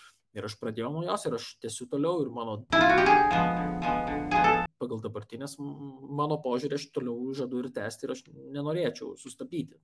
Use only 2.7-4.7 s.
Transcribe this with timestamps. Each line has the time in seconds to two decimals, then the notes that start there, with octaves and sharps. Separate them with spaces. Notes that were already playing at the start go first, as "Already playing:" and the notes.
2.72 E4
2.81 F4
2.89 F#4
2.98 G4
3.06 D3 G#4
3.31 F3 G#3 B3
3.57 D3
3.82 F3 G#3 B3
4.07 D3
4.31 F3 G#3 B3 G#4
4.44 A4